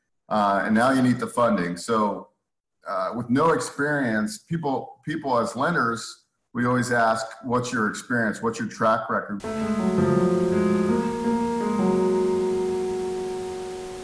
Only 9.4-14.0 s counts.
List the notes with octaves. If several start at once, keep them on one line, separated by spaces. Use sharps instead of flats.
A3
G#3
F#3
F3
F#3
G#3
A#3
A#3
G#3
F#3